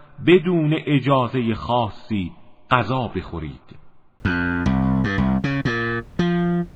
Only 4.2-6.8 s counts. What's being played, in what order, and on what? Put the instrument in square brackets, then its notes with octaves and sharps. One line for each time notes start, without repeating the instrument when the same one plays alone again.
[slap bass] F2
C2
G2
C2
C#3
A#2
F3